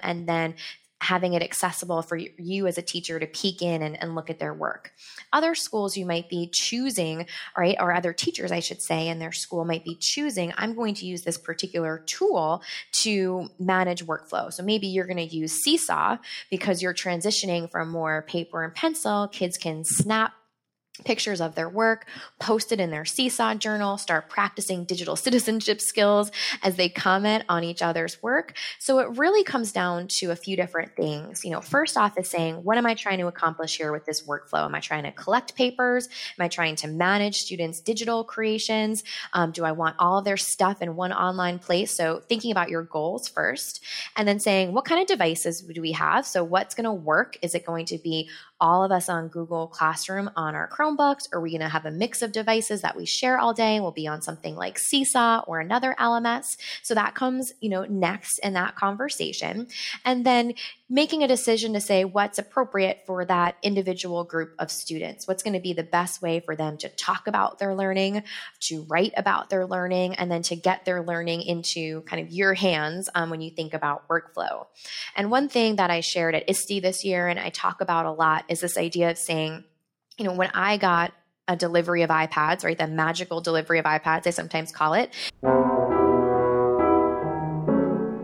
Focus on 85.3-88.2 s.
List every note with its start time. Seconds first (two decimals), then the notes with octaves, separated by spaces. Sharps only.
85.44 C3 B3
85.75 B2
85.90 E4 G4
86.04 B2
86.34 B3
86.79 E4 G4
87.22 D#3
87.67 F#3 A3 C#4